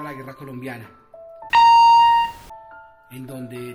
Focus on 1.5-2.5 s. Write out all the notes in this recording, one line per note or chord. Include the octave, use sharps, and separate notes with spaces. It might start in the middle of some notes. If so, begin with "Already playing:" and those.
A#5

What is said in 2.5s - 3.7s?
en donde